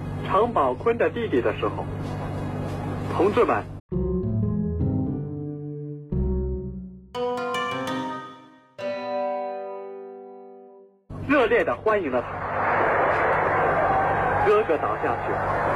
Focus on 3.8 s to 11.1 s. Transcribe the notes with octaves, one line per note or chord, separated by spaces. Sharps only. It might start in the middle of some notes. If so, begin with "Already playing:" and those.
C2 F3 F#3
A2
E2 G#3
G2 C3 D#3
D3
C2 F#3
B3
F4
D5
C3
D#4
G3 B3